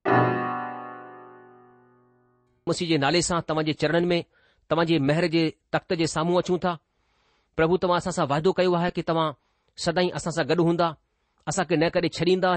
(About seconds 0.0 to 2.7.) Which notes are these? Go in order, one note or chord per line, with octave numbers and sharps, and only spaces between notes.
B2 F3 G#3 D4 F#4 G4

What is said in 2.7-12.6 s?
मसीह जे नाले सां तव्हां चरणनि में तव्हां जे महिर जे तख़्त जे साम्हूं अचूं था प्रभु तव्हां असां सां वाइदो कयो आहे कि तव्हां सदाई असां सां गॾु हूंदा असांखे न कड छॾींदा